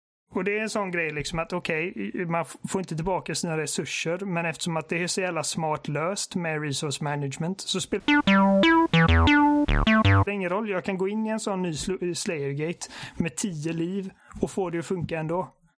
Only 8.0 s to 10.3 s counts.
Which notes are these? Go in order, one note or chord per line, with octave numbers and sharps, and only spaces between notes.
D4
G3
E4
E3
E2
D4
D1
A3
G2